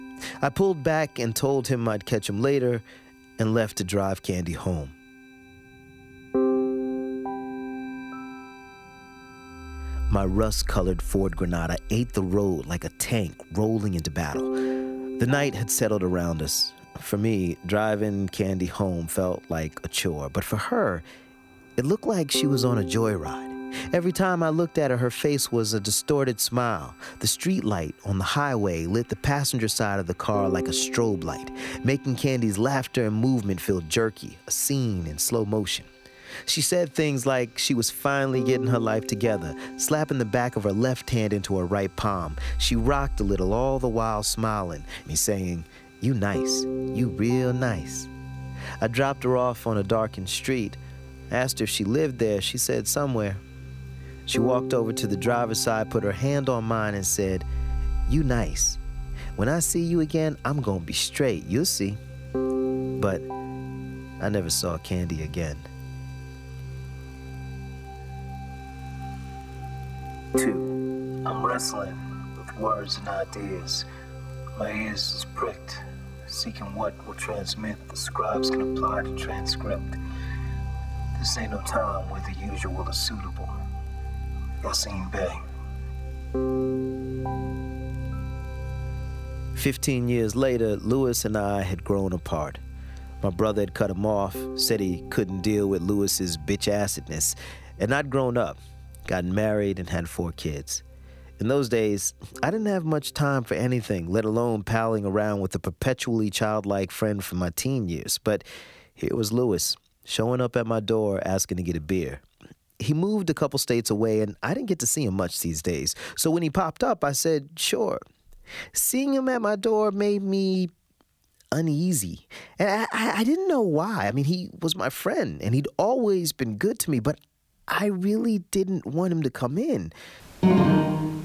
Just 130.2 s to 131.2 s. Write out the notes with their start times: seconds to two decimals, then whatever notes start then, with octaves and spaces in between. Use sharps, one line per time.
130.43 F#3
130.50 F4
130.57 D3
130.64 D#3